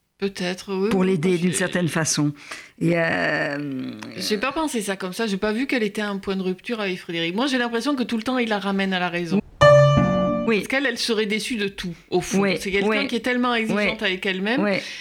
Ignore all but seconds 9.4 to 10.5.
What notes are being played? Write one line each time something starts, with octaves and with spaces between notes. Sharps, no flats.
C#3 D5
F#3 A#3 D4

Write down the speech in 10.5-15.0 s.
Parce qu'elle, elle serait déçue de tout, au fond. c'est quelqu'un qui est tellement exigeante avec elle-même